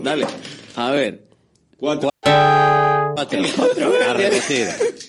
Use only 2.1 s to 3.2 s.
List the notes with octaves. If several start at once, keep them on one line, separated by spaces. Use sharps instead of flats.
D3 G#4 E5 G5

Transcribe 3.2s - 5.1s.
A repetir.